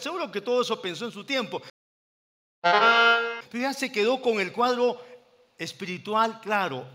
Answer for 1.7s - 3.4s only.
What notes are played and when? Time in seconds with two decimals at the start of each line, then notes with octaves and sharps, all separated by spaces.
2.65 F3
2.73 G#3
2.80 A#3